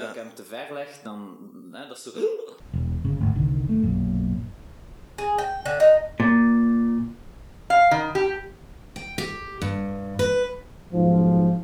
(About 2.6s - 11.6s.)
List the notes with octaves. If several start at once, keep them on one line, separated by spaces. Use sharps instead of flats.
E1
G1 C#3
G#1 D2
G1 C2 D3 D#3
A3
B1 F#2 A#2
G#4
G5
D3
D#4
A#2
F5
D#3
G4
G5
G4
G2
B4
B1 G#2 F3